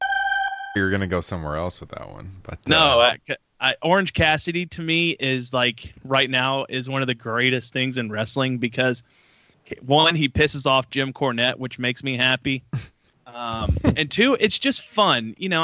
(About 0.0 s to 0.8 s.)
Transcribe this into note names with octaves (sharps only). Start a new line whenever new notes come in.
G5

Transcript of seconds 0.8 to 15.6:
you were going to go somewhere else with that one, but no, uh, I, I, Orange Cassidy to me is like right now is one of the greatest things in wrestling because one he pisses off Jim Cornette, which makes me happy, um, and two it's just fun. You know,